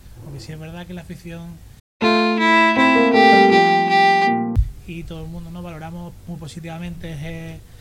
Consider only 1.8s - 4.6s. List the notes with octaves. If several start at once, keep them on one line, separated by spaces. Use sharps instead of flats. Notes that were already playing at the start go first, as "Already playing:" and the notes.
A3 F4
E4
C4 E4
A#3
A3 G4
G3
F3 G4
G4
A#2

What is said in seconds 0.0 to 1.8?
porque sí es verdad que la afición